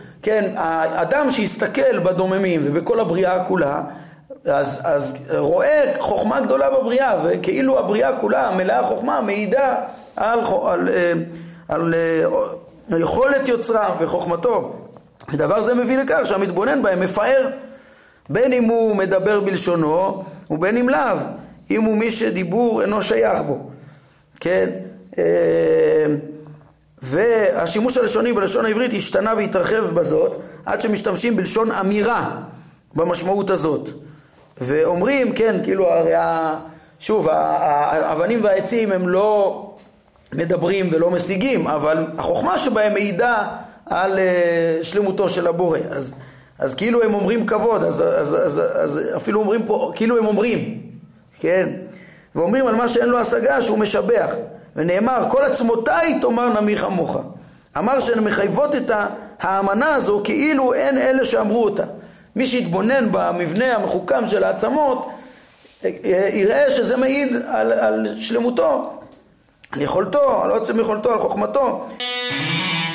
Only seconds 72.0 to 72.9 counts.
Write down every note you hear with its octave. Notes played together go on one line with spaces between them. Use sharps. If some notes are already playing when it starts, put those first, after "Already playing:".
Already playing: B3
C#3
D#3
E3
F#3
E3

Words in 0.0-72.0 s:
כן, האדם שיסתכל בדוממים ובכל הבריאה כולה, אז, אז רואה חוכמה גדולה בבריאה, וכאילו הבריאה כולה מלאה חוכמה מעידה על, על, אה, על, על אה, יכולת יוצרה וחוכמתו. ודבר זה מביא לכך שהמתבונן בהם מפאר, בין אם הוא מדבר בלשונו ובין אם לאו, אם הוא מי שדיבור אינו שייך בו. כן? אה, והשימוש הלשוני בלשון העברית השתנה והתרחב בזאת עד שמשתמשים בלשון אמירה במשמעות הזאת ואומרים, כן, כאילו הרי שוב, האבנים והעצים הם לא מדברים ולא משיגים אבל החוכמה שבהם מעידה על אה, שלמותו של הבורא. אז, אז כאילו הם אומרים כבוד, אז, אז, אז, אז אפילו אומרים פה, כאילו הם אומרים, כן, ואומרים על מה שאין לו השגה שהוא משבח. ונאמר כל עצמותיי תאמר נמיך עמוך אמר שהן מחייבות את האמנה הזו כאילו אין אלה שאמרו אותה. מי שיתבונן במבנה המחוכם של העצמות יראה שזה מעיד על, על שלמותו על יכולתו, על עוצם יכולתו, על חוכמתו.